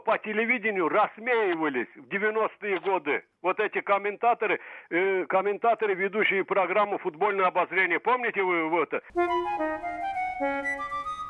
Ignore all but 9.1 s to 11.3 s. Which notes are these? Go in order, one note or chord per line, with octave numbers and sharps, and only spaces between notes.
F4
B5
G#5
D#4
F5
G5
F#5
C#4
B6
D6
D6
D#6